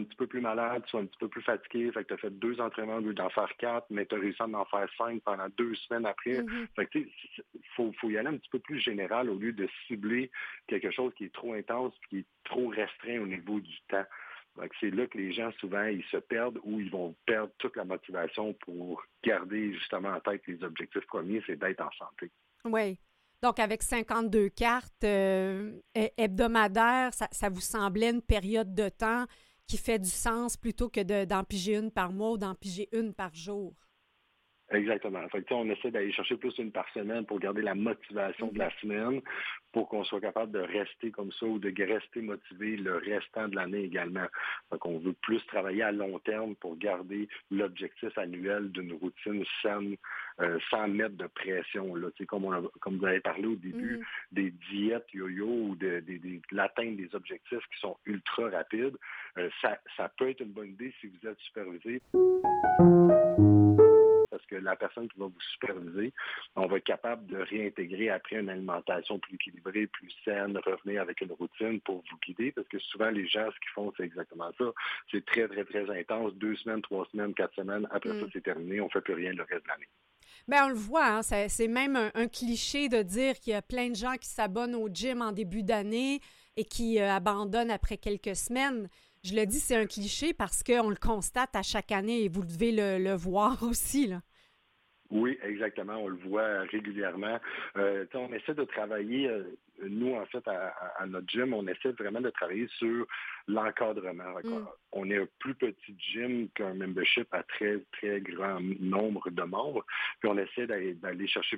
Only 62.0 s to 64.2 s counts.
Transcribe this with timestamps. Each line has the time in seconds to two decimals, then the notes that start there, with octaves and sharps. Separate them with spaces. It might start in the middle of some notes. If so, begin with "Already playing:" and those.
62.14 F#4
62.44 G#5
62.64 F#5
62.79 F3
63.09 D#5
63.38 G#2
63.78 A4